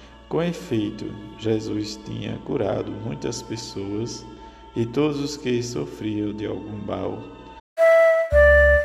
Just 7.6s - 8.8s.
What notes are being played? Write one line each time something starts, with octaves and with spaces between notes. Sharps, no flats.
E5
C#2 D5